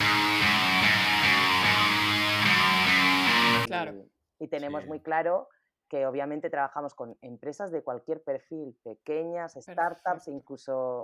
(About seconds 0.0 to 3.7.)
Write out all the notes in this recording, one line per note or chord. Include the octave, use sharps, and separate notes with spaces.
G#2
F#2
G#2
F#2
G#2
F#2
F#2
A#2